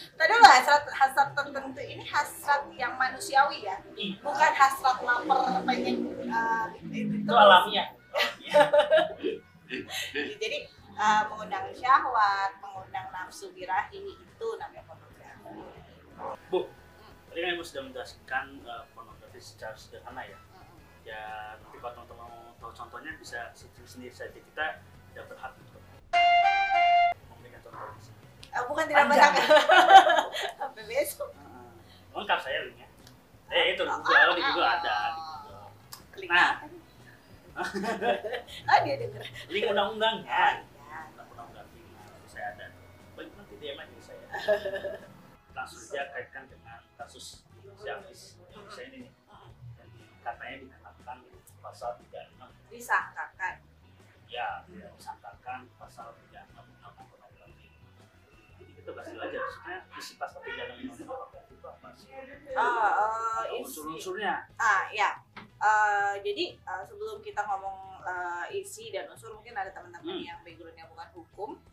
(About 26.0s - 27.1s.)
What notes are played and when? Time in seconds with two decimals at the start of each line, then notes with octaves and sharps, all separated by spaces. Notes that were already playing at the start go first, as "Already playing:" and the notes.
26.13 F5
26.43 G5
26.74 F5